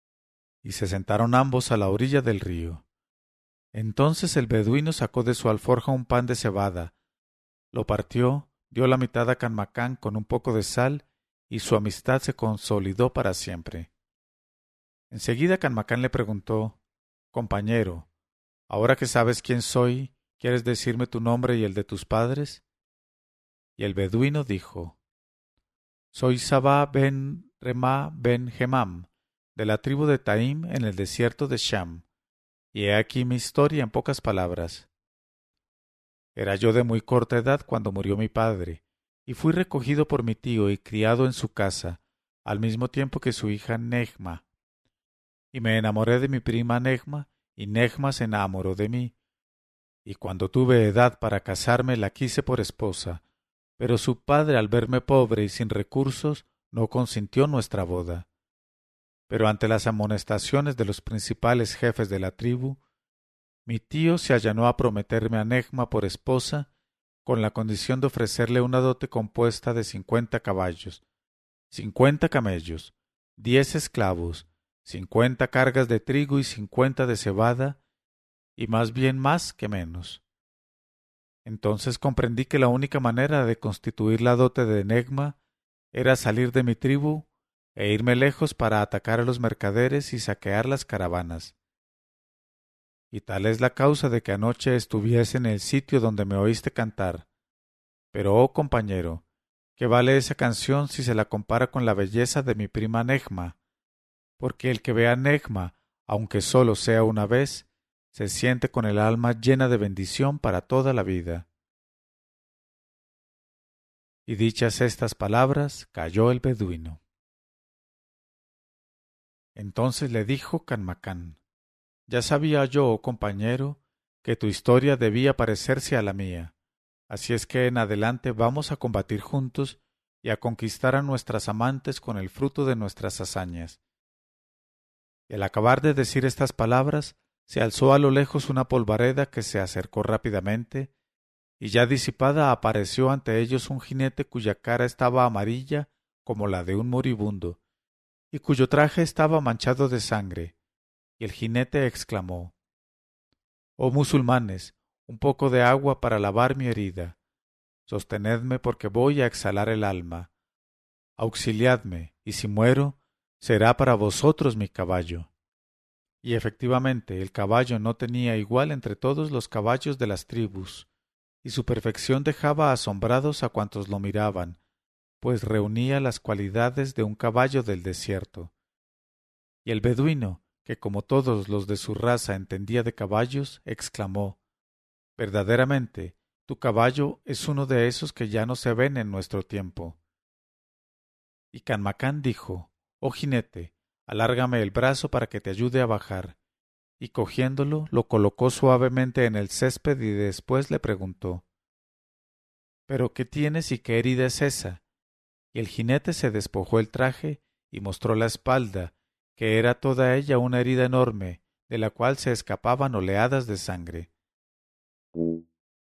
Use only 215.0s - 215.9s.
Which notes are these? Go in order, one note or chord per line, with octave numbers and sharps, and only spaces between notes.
E2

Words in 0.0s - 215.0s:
Y se sentaron ambos a la orilla del río. Entonces el beduino sacó de su alforja un pan de cebada, lo partió, dio la mitad a Canmacán con un poco de sal, y su amistad se consolidó para siempre. Enseguida Canmacán le preguntó Compañero, ahora que sabes quién soy, ¿quieres decirme tu nombre y el de tus padres? Y el beduino dijo Soy Sabá ben Remá ben Gemam, de la tribu de Taim en el desierto de Sham, y he aquí mi historia en pocas palabras. Era yo de muy corta edad cuando murió mi padre, y fui recogido por mi tío y criado en su casa, al mismo tiempo que su hija Negma, y me enamoré de mi prima Negma, y Negma se enamoró de mí. Y cuando tuve edad para casarme la quise por esposa, pero su padre al verme pobre y sin recursos no consintió nuestra boda. Pero ante las amonestaciones de los principales jefes de la tribu, mi tío se allanó a prometerme a Negma por esposa con la condición de ofrecerle una dote compuesta de cincuenta caballos, cincuenta camellos, diez esclavos, cincuenta cargas de trigo y cincuenta de cebada, y más bien más que menos. Entonces comprendí que la única manera de constituir la dote de Enegma era salir de mi tribu e irme lejos para atacar a los mercaderes y saquear las caravanas. Y tal es la causa de que anoche estuviese en el sitio donde me oíste cantar. Pero, oh compañero, ¿qué vale esa canción si se la compara con la belleza de mi prima Negma? porque el que vea Negma, aunque solo sea una vez, se siente con el alma llena de bendición para toda la vida. Y dichas estas palabras, cayó el beduino. Entonces le dijo Canmacán, Ya sabía yo, oh compañero, que tu historia debía parecerse a la mía, así es que en adelante vamos a combatir juntos y a conquistar a nuestras amantes con el fruto de nuestras hazañas. Y al acabar de decir estas palabras, se alzó a lo lejos una polvareda que se acercó rápidamente, y ya disipada apareció ante ellos un jinete cuya cara estaba amarilla como la de un moribundo, y cuyo traje estaba manchado de sangre. Y el jinete exclamó Oh musulmanes, un poco de agua para lavar mi herida. Sostenedme porque voy a exhalar el alma. Auxiliadme, y si muero, será para vosotros mi caballo. Y efectivamente el caballo no tenía igual entre todos los caballos de las tribus, y su perfección dejaba asombrados a cuantos lo miraban, pues reunía las cualidades de un caballo del desierto. Y el beduino, que como todos los de su raza entendía de caballos, exclamó Verdaderamente, tu caballo es uno de esos que ya no se ven en nuestro tiempo. Y Canmacán dijo Oh jinete, alárgame el brazo para que te ayude a bajar. Y cogiéndolo, lo colocó suavemente en el césped y después le preguntó ¿Pero qué tienes y qué herida es esa? Y el jinete se despojó el traje y mostró la espalda, que era toda ella una herida enorme, de la cual se escapaban oleadas de sangre.